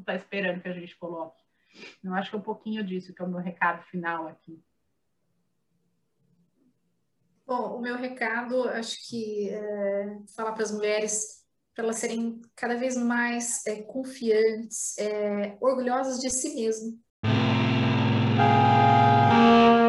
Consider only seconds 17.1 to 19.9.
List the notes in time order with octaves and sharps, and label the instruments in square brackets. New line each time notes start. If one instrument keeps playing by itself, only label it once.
[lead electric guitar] A2 C3
[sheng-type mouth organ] G#4 F5 G5
[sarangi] A#3 [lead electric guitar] G4 A#4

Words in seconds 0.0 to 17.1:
está esperando que a gente coloque. Eu acho que é um pouquinho disso que é o meu recado final aqui. Bom, o meu recado, acho que é falar para as mulheres para elas serem cada vez mais é, confiantes, é, orgulhosas de si mesmo.